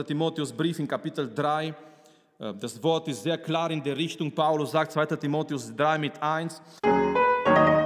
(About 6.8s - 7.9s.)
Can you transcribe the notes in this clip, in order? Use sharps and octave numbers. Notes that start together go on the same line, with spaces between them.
D#2 C#3 F#3 G#4
B4
D#2 D#3 F#3 C#5
D#5
D#5